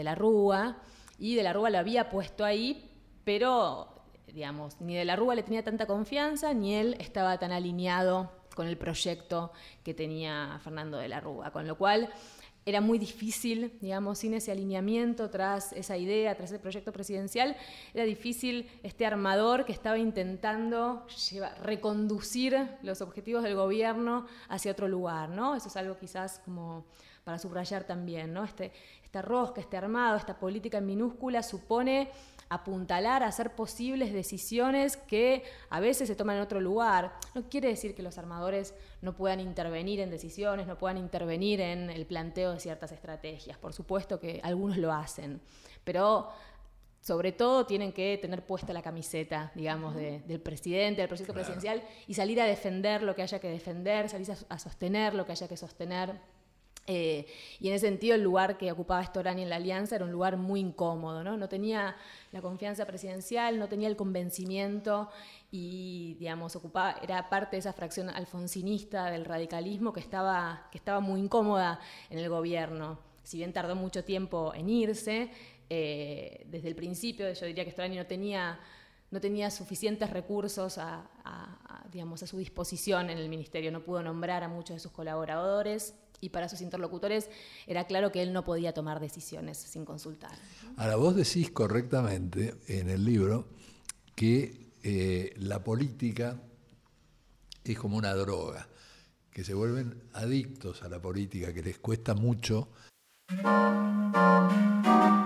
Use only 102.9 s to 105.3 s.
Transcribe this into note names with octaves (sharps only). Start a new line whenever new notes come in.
F#3
G3
G#3 C#4 F4 A#4 D5
F#3 C#4 F4 A#4 D5
G#3
F#3 A3 B3 D#4 G4
G#3